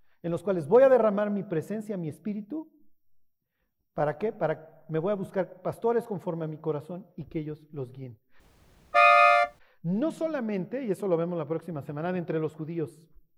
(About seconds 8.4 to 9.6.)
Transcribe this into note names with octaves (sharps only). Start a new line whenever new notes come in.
D5 F5 D#6